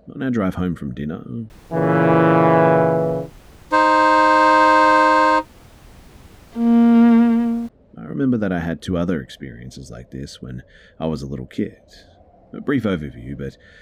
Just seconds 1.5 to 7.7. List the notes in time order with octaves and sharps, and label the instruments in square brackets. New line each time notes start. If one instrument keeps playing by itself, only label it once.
[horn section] A#2 C#3 E3
[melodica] D#4 C5
[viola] A#3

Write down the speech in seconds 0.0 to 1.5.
on our drive home from dinner,